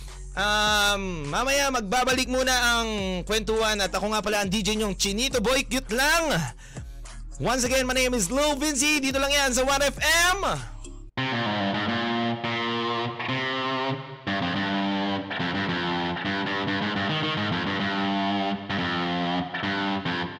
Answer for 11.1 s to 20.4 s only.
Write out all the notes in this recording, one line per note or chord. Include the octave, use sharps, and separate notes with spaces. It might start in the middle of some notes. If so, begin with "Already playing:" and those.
C3
A#2
G#2
G2
G#2
A#2
A#2
C3
G2
F2
G2
F2
G2
F2
G2
G2
G2
G#2
G2
D#3
D#3
G#2
F2
G2
G2
G2
F2
G2
F2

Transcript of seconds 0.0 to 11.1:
Um, mamaya magbabalik muna ang kwentuhan at ako nga pala ang DJ nyong Chinito Boy Cute lang. Once again, my name is Lou Vinci. Dito lang yan sa 1FM.